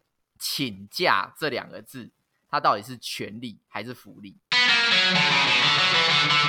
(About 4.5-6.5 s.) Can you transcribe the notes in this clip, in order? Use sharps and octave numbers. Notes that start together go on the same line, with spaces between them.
B3
A#3
F#3
D3
C#3
B2
D3
F#3
E3
D3
D3